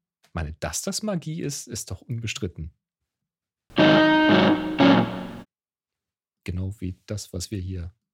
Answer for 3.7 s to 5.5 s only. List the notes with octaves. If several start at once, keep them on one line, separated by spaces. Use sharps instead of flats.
G#2 D#3 F#3 D#4
G#2 F#3
A#2 F#3 C#4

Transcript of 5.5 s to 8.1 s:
Genau wie das, was wir hier,